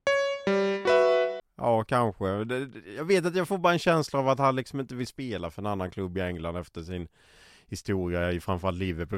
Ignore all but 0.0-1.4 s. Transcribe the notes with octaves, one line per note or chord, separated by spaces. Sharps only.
C#5
G3
F#4 B4 E5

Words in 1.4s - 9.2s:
ja kanske. Jag vet att jag får bara en känsla av att han liksom inte vill spela för en annan klubb i England efter sin historia i framförallt Liverpool.